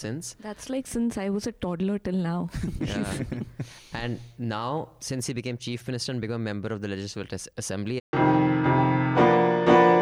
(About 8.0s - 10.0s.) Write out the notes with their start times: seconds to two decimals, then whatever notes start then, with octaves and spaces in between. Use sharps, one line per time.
8.13 F2 C3 D#3
8.64 F2 C3 D#3
9.15 F3 A#3 D4 F#4 B4
9.66 F3 A#3 D4 F#4 B4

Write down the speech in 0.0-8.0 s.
since. That's like since I was a toddler till now. Yeah. and now, since he became chief minister and became a member of the Legislative Assembly